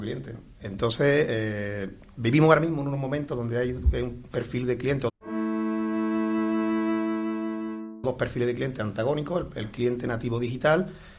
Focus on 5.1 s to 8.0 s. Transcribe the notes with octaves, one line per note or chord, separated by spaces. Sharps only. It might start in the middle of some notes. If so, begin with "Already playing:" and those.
A3 E4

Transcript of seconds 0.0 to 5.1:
cliente. Entonces, eh, vivimos ahora mismo en un momento donde hay un perfil de cliente o